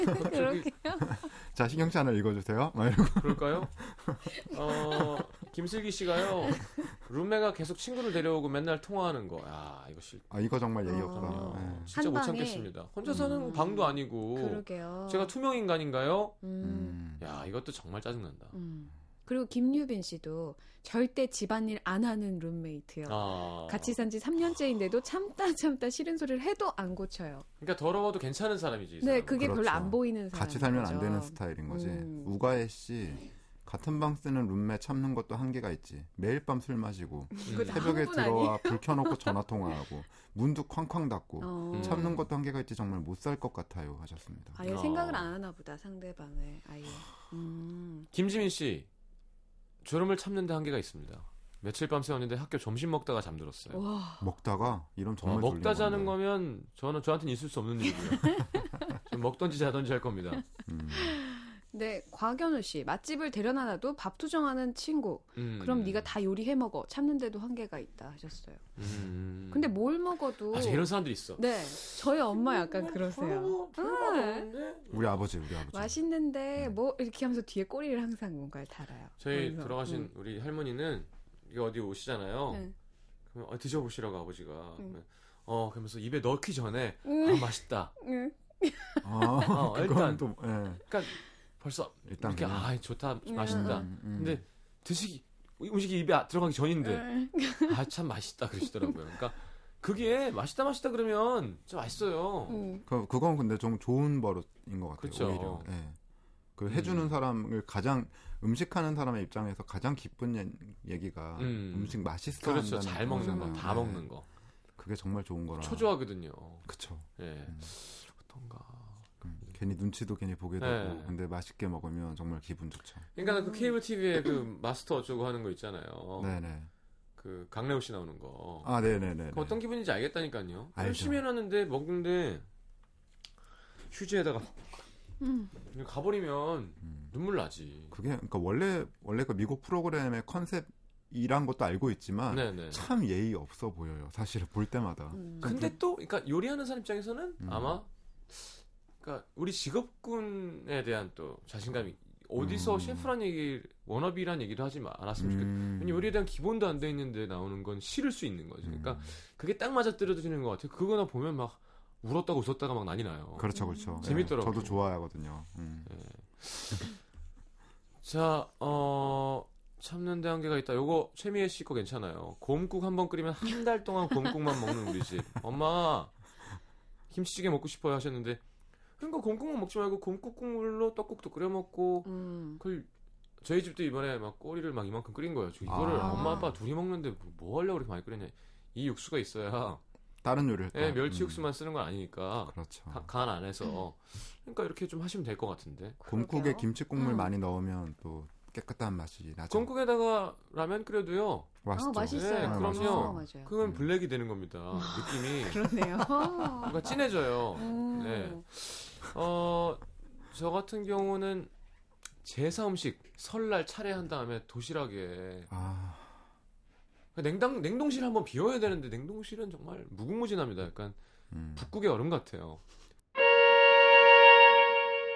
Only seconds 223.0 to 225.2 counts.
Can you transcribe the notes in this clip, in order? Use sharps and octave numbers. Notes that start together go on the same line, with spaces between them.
A#4 C#5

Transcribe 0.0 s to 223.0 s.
그렇게. 자, 신경 씨 하나 읽어주세요. 그럴까요? 어, 김슬기 씨가요. 룸메가 계속 친구를 데려오고 맨날 통화하는 거. 야, 이거 싫. 아, 이거 정말 예의 어. 없다. 네. 진짜 한못 방에. 참겠습니다. 혼자 사는 음. 방도 아니고. 그러게요. 제가 투명 인간인가요? 음. 음. 야, 이것도 정말 짜증난다. 음. 그리고 김유빈 씨도 절대 집안일 안 하는 룸메이트요. 아. 같이 산지 3년째인데도 참다 참다 싫은 소리를 해도 안 고쳐요. 그러니까 더러워도 괜찮은 사람이지. 이 네, 사람은. 그게 별로 그렇죠. 안 보이는 사람. 같이 살면 안 되는 스타일인 거지. 음. 우가혜 씨 같은 방 쓰는 룸메 참는 것도 한계가 있지. 매일 밤술 마시고 다 새벽에 들어와 불 켜놓고 전화 통화하고 문도 쾅쾅 닫고 어. 음. 참는 것도 한계가 있지 정말 못살것 같아요 하셨습니다. 아예 어. 생각을 안 하나 보다 상대방을 아예. 음. 김지민 씨. 졸음을 참는데 한계가 있습니다. 며칠 밤 새웠는데 학교 점심 먹다가 잠들었어요. 와. 먹다가 이런 어, 정말 먹다 졸린 자는 건데. 거면 저는 저한테는 있을 수 없는 일이고요. 좀 먹던지 자던지 할 겁니다. 음. 네, 곽연우 씨 맛집을 데려놔도 밥 투정하는 친구. 음. 그럼 네가 다 요리해 먹어. 참는데도 한계가 있다 하셨어요. 음. 근데 뭘 먹어도 아, 이런 사람들이 있어. 네, 저희 엄마 약간 그러세요. 네. 우리 아버지 우리 아버지. 맛있는데 뭐 이렇게 하면서 뒤에 꼬리를 항상 뭔가를 달아요. 저희 그래서, 돌아가신 음. 우리 할머니는 이게 어디 오시잖아요. 네. 그러면 어, 드셔보시라고 아버지가. 음. 그러면 어 그러면서 입에 넣기 전에 음. 아 맛있다. 응. 아, 어, 일단 또 예. 그러니까 벌써 일단 이렇게 그냥. 아 좋다 음. 맛있다. 음, 음. 근데 드시기 음식이 입에 들어가기 전인데 응. 아참 맛있다 그러시더라고요. 그러니까 그게 맛있다 맛있다 그러면 진짜 맛있어요. 응. 그 그건 근데 좀 좋은 버릇인 것 같아요. 그쵸. 오히려. 예. 그 해주는 음. 사람을 가장 음식하는 사람의 입장에서 가장 기쁜 얘- 얘기가 음. 음. 식 맛있어 그렇죠. 한다는 잘 먹는 거, 거잖아요. 다 네. 먹는 거. 그게 정말 좋은 거라. 초조하거든요. 그쵸. 예. 음. 괜히 눈치도 괜히 보게 되고 네. 근데 맛있게 먹으면 정말 기분 좋죠. 그러니까 그 케이블 TV에 그 마스터 어쩌고 하는 거 있잖아요. 네네. 그 강래우 씨 나오는 거. 아 네네네. 그 어떤 기분인지 알겠다니까요. 알죠. 열심히 해놨는데 먹는데 휴지에다가 음. 가버리면 음. 눈물 나지. 그게 그러니까 원래 원래 그 미국 프로그램의 컨셉 이란 것도 알고 있지만 네네. 참 예의 없어 보여요. 사실 볼 때마다. 음. 근데 또 그러니까 요리하는 사람 입장에서는 음. 아마 그러니까 우리 직업군에 대한 또 자신감이 어디서 음. 셰프란 얘기 워너비란 얘기를 하지 마- 않았으면 좋겠다. 음. 왜냐면 요리에 대한 기본도 안돼 있는데 나오는 건 싫을 수 있는 거죠. 그러니까 음. 그게 딱 맞아 떨어지는 것 같아요. 그거나 보면 막 울었다가 웃었다가 막 난리 나요. 그렇죠, 그렇죠. 네, 재밌더라고요. 저도 좋아하거든요. 음. 자, 어, 참는데 한계가 있다. 요거 최미애 씨거 괜찮아요. 곰국 한번 끓이면 한달 동안 곰국만 먹는 우리 집. 엄마, 김치찌개 먹고 싶어요 하셨는데, 그러니까 곰국만 먹지 말고 곰국 국물로 떡국도 끓여 먹고, 음. 그걸 저희 집도 이번에 막 꼬리를 막 이만큼 끓인 거예요. 저 이거를 아. 엄마 아빠 둘이 먹는데 뭐- 뭐 하려고 그렇게 많이 끓였냐. 이 육수가 있어야, 다른 요리를 또. 예, 멸치 음. 육수만 쓰는 건 아니니까, 그렇죠. 가- 간 안에서. 그러니까 이렇게 좀 하시면 될것 같은데. 곰국에. 김치 국물 음. 많이 넣으면 또 깨끗한 맛이 나죠. 곰국에다가 라면 끓여도요, 맛있죠. 아, 맛있어요. 네, 아, 그럼요. 어, 맞아요. 그건 음. 블랙이 되는 겁니다. 느낌이. 그러네요. 뭔가 진해져요. 음. 네. 어, 저 같은 경우는 제사 음식 설날 차례한 다음에 도시락에 아, 냉당 냉동실 한번 비워야 되는데 냉동실은 정말 무궁무진합니다. 약간 음. 북극의 얼음 같아요.